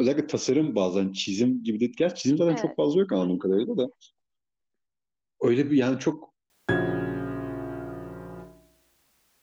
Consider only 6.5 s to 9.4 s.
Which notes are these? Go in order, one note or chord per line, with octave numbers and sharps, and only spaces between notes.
A#1 C#3 F3 C#4 F#4 G#6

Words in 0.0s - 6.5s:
Özellikle tasarım bazen çizim gibi de. Gerçi çizim zaten çok Evet. fazla yok anladığım kadarıyla da. Öyle bir yani çok...